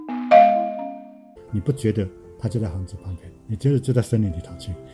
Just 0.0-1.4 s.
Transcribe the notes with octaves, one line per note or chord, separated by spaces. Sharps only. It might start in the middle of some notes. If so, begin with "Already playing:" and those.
Already playing: D#4
B3
G#3 D#5 F5
E4
C#4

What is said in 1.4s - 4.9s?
你不觉得它就在房子旁边，你就是就在森林里头去。